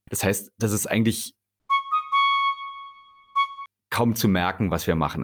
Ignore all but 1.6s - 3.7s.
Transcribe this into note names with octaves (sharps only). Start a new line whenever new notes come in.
C#6
D#6
C#6
C#6